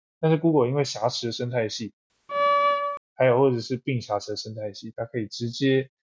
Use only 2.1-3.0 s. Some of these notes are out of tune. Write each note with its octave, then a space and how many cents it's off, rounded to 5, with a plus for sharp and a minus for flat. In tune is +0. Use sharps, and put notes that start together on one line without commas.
D5 -40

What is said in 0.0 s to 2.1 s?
但是 Google 因为挟持的生态系，